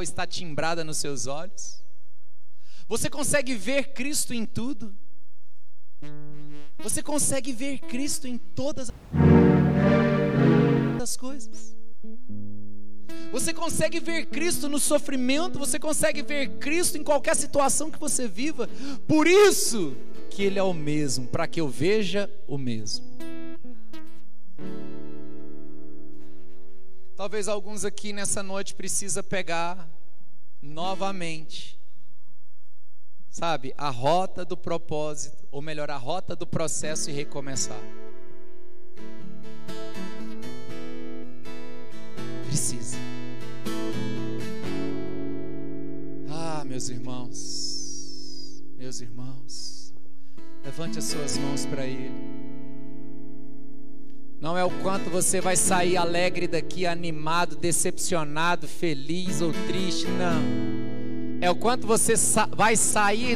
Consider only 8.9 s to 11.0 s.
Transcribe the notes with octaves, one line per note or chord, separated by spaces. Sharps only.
E2 D3 F#3 A#3
D3 G3 A#3 D4
C#3 E3 A#3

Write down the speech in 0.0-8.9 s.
está timbrada nos seus olhos. Você consegue ver Cristo em tudo? Você consegue ver Cristo em todas